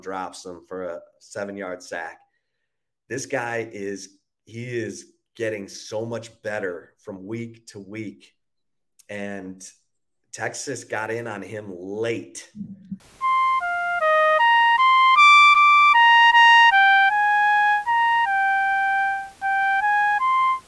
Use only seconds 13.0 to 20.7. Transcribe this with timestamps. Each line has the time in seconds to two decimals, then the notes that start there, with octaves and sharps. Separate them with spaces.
13.22 C6
13.61 F5
14.01 D#5
14.39 A#5
14.78 C6
15.17 D6
15.55 D6
15.94 A#5
16.33 A#5
16.72 G5
17.10 G#5
17.87 A#5
18.27 G5
19.43 G5
19.81 G#5
20.20 C6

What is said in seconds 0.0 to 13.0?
drops him for a seven yard sack. This guy is, he is getting so much better from week to week. And Texas got in on him late,